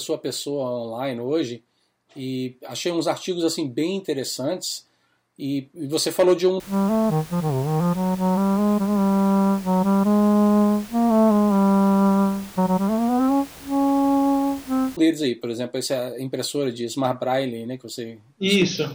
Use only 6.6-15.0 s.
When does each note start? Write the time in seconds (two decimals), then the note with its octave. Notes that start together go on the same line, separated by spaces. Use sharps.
6.68 G3
6.89 A3
7.10 D#3
7.31 F3
7.42 D#3
7.52 C3
7.67 D#3
7.81 F3
7.95 F#3
8.16 F#3
8.37 G3
8.58 G#3
8.79 G3
8.88 G#3
8.98 G3
9.63 F#3
9.83 G3
10.05 G#3
10.90 A#3
11.10 A3
11.31 G#3
11.52 G3
12.57 F#3
12.68 F#3
12.78 G3
12.89 A3
12.99 A#3
13.09 B3
13.20 C4
13.31 C#4
13.62 C#4
14.68 C4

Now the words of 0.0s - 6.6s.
sua pessoa online hoje e achei uns artigos assim bem interessantes. E, você falou de um